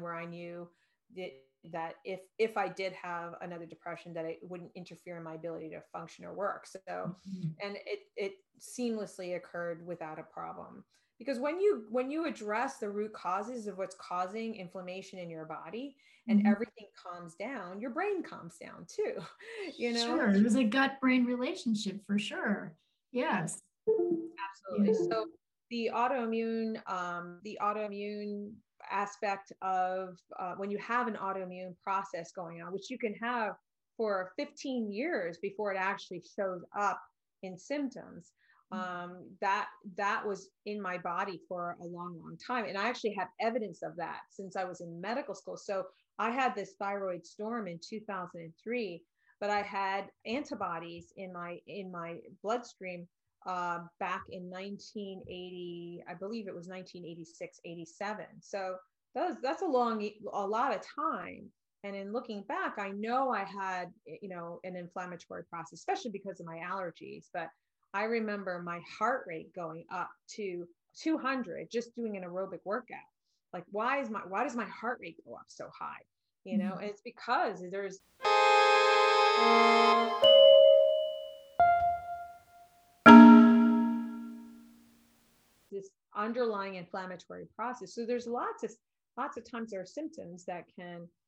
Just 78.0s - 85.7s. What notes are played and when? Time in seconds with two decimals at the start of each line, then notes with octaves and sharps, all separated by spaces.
78.25 G#4 A4 C5 D#5 G#5
79.38 A#3 C6
80.22 C#5 D#5 F#7
81.60 F5
83.06 A#3 D4 G#4 A#5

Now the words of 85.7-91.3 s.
this underlying inflammatory process. So there's lots of lots of times there are symptoms that can